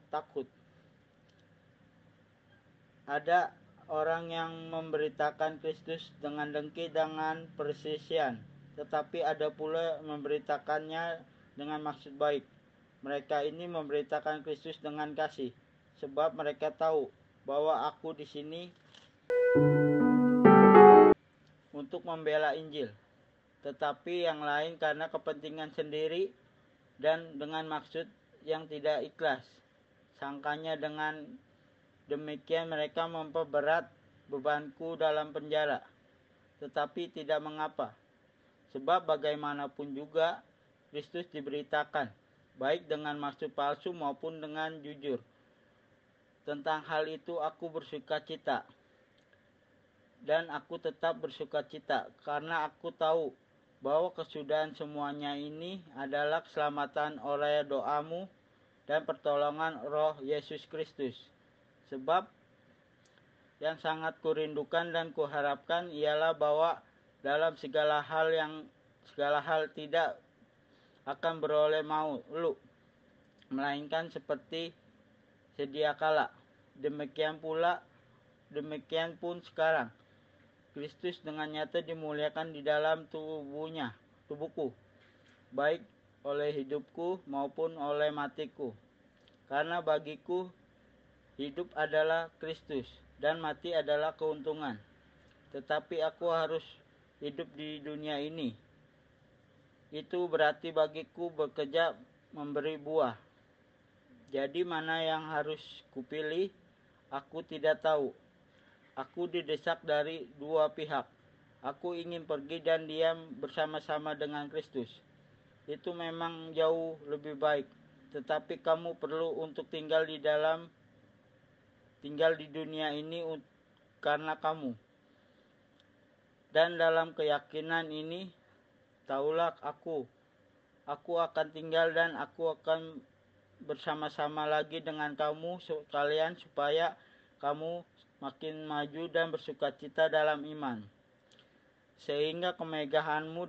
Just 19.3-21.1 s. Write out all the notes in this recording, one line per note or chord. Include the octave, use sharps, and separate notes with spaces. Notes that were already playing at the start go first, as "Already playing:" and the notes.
Already playing: B4
D3
B3
G3 G4 A4
A4
F#4 G#4
D#4